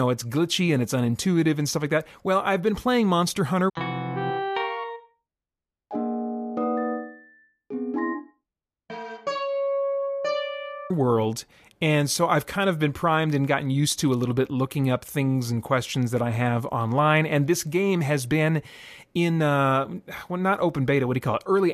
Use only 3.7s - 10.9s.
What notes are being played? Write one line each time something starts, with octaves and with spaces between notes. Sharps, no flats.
C3 E3 F3 F#4
G4
A#4 F5 C#6
A#3 D4 G#4 D#5 F#5 G#5
A#3 D#4 B4 D5 F#5 D#6
A6
B3 C4 G#4
D4 E4 G#5 C6 A#6
A3
C#5
D5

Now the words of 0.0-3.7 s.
know, it's glitchy and it's unintuitive and stuff like that. Well, I've been playing Monster Hunter